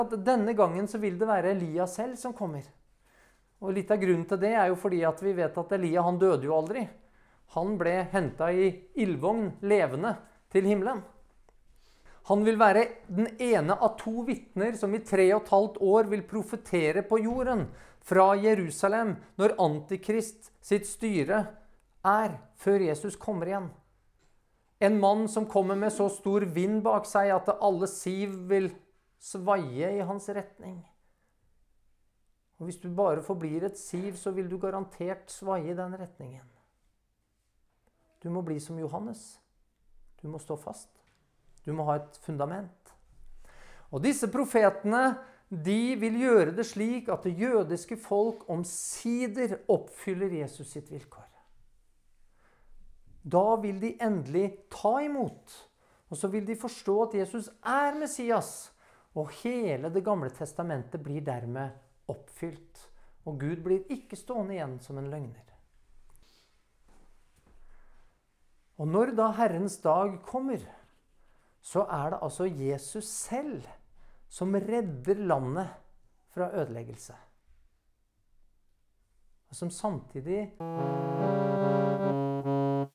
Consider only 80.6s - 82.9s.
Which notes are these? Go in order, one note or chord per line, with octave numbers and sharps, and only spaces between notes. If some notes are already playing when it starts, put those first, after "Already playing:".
Already playing: E3
C#3
G3
C#3
C#3
C#3